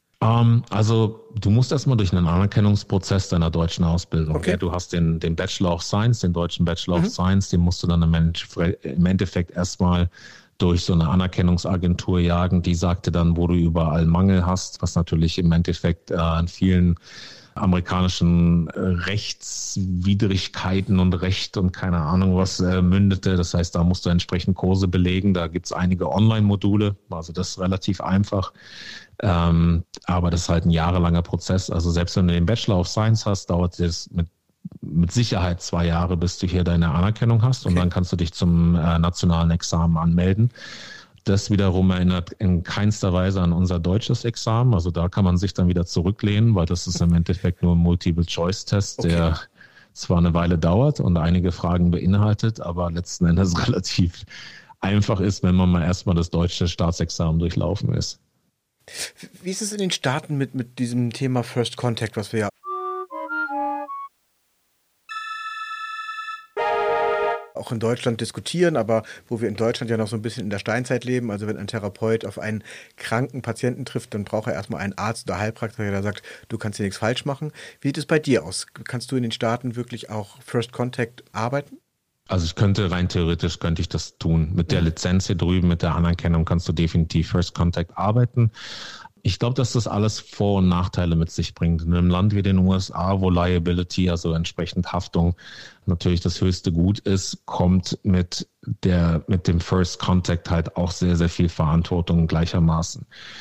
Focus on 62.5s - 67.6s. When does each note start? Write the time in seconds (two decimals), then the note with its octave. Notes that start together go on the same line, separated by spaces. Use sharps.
62.64 F#4 D6
63.11 D#4 C#5 B5 C6
63.28 D#4 A#5 F6
63.48 D4 G#5
63.87 C#6
65.09 E6 A6
66.57 G#4 A#4 D#5 F5 G#5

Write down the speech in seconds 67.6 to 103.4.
auch in Deutschland diskutieren, aber wo wir in Deutschland ja noch so ein bisschen in der Steinzeit leben? Also wenn ein Therapeut auf einen kranken Patienten trifft, dann braucht er erstmal einen Arzt oder Heilpraktiker, der sagt, du kannst hier nichts falsch machen. Wie sieht es bei dir aus? Kannst du in den Staaten wirklich auch First Contact arbeiten? Also ich könnte rein theoretisch könnte ich das tun. Mit der Lizenz hier drüben, mit der Anerkennung kannst du definitiv First Contact arbeiten. Ich glaube, dass das alles Vor- und Nachteile mit sich bringt. In einem Land wie den USA, wo Liability, also entsprechend Haftung, natürlich das höchste Gut ist, kommt mit der, mit dem First Contact halt auch sehr, sehr viel Verantwortung gleichermaßen.